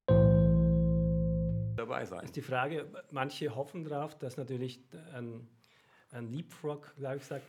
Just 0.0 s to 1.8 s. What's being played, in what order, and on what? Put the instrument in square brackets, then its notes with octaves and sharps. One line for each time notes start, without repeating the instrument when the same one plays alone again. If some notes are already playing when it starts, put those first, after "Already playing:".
[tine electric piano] B1 A2 E3 C5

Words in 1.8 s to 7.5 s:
dabei sein. Das ist die Frage, manche hoffen darauf, dass natürlich ein, ein Leapfrog, glaube ich, sagt